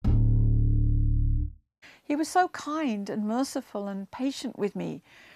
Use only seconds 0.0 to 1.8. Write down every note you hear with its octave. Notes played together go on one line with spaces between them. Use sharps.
D1 D4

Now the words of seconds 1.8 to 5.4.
He was so kind and merciful and patient with me.